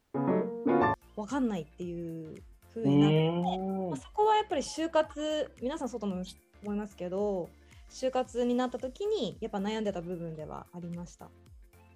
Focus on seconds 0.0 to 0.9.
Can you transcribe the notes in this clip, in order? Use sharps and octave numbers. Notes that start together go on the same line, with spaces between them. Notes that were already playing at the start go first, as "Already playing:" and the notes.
C#3 B3
F#3 G3 A3 D#4
A#3
D3 A#3 B3 C#4 F4 F#4
E1 A1 A5 C6 D6 A6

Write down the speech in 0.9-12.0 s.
分かんないっていう風うになってまあ、そこはやっぱり就活皆さんそうと思いますけど就活になった時にやっぱ悩んでた部分ではありました。